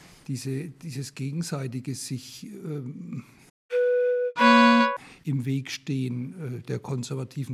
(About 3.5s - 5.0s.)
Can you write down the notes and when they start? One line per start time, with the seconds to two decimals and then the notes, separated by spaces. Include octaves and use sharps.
3.71 B4
4.38 A#3 B4 C#5